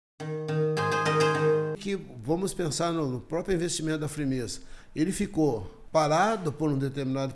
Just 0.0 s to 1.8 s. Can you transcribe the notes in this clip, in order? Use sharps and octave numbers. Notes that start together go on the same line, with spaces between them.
D#3
D#3
G#2 G#4 C5
G#4 C5
D#3 A#4 D#5
G#4 C5
D#3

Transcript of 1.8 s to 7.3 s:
que. Vamos pensar no, no próprio investimento da Frimeza. Ele ficou parado por um determinado